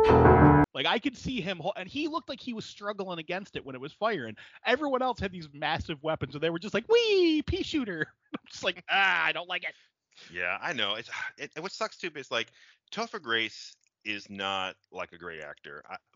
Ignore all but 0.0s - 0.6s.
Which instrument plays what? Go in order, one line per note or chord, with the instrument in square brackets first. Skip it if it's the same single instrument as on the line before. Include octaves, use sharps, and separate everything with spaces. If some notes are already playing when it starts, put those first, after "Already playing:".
Already playing: [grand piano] A4
[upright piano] E1
D2
D3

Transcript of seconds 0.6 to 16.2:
Like I could see him, and he looked like he was struggling against it when it was firing. Everyone else had these massive weapons, and they were just like, "Wee, pea shooter." I'm just like, ah, I don't like it. Yeah, I know. It's it, what sucks too is like Topher Grace is not like a great actor, I,